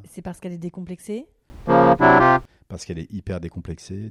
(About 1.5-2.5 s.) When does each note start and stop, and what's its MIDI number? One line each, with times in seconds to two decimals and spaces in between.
1.68 1.93 49
1.68 1.93 53
1.68 1.93 58
2.00 2.18 48
2.00 2.18 54
2.00 2.18 62
2.00 2.18 64
2.19 2.36 48
2.19 2.36 65
2.19 2.36 67